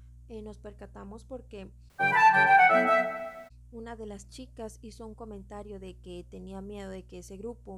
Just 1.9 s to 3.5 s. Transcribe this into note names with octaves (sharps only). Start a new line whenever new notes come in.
F#2 C#3 F#3 G5
B5
A5
F#2 C#3 F#3 G5
G5
F#5
A2 F#3 B3 E5
E5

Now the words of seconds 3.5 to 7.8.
una de las chicas hizo un comentario de que tenía miedo de que ese grupo